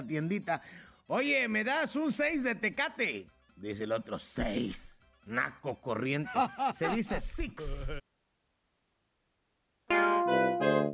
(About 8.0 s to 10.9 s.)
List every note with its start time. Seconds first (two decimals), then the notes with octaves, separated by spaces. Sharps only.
9.90 G3 G#3 A#3 F4
10.27 C2 B4
10.60 D2 G#4 C5